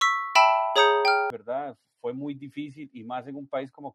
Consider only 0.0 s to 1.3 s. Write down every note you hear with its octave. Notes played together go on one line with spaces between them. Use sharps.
C#6 E6 B6
E5 G5 A5 B5 E6 E7
G#4 C#5 A#5 D#6 G6 C#7
G5 F6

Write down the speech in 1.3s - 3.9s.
¿verdad? Fue muy difícil y más en un país como